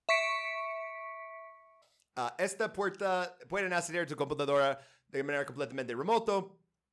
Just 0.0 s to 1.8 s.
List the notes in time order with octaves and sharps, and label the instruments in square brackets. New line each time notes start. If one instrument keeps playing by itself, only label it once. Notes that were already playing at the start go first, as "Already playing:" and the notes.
[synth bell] E5 C#6 B6 C#7 D7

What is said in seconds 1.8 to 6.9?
ah, esta puerta pueden acceder a tu computadora de manera completamente remoto